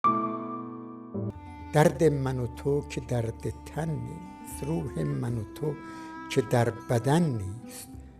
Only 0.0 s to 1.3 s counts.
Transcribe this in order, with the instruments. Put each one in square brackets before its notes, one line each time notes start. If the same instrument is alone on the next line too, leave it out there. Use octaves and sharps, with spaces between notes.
[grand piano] B2 A3 E4 [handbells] D6
[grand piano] A2 G3